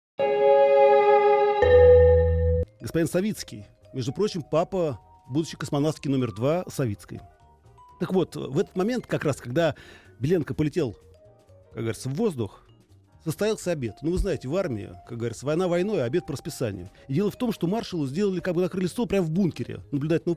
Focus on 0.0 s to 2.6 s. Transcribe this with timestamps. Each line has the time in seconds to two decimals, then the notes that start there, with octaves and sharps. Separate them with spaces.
0.20 G#4 C#5
1.62 E2 B4